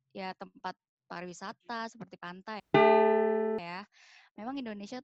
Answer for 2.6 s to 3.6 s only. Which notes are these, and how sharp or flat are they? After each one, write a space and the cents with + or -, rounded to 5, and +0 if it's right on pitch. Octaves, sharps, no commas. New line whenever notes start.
A3 +0 G4 +45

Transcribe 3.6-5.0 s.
ya. Memang Indonesia